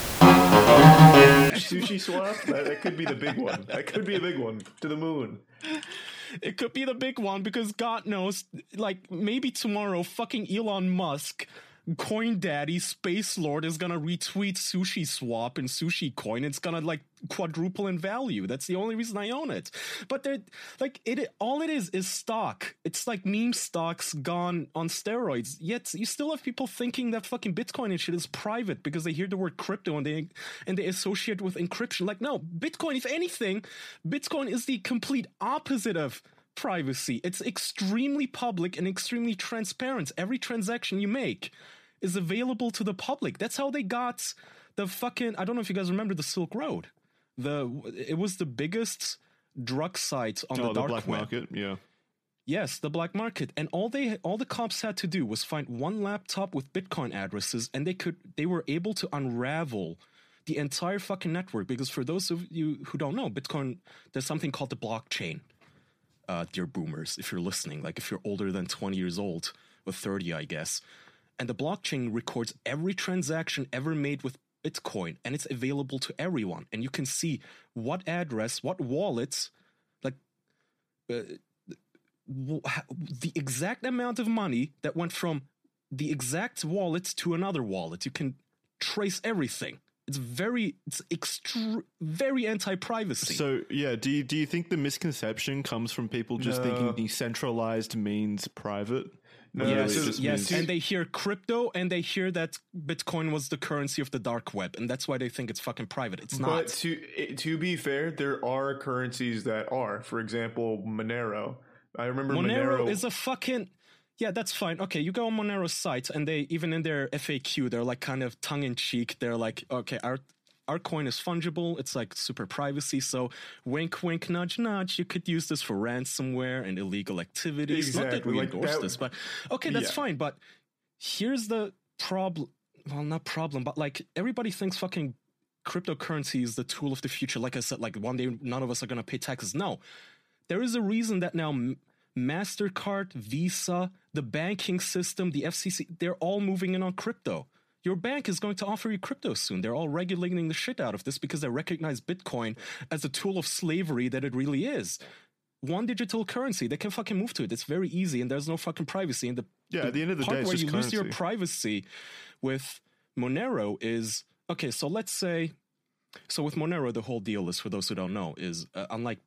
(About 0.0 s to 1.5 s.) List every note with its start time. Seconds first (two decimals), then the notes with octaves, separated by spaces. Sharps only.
0.21 F2
0.52 G#2
0.67 A#2
0.76 C#3
0.82 D#3
0.98 D#3
1.14 C#3